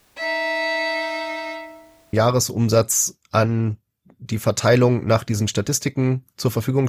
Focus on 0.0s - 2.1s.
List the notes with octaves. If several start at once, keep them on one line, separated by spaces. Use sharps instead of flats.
D#4 E5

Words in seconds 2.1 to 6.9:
Jahresumsatz an die Verteilung nach diesen Statistiken zur Verfügung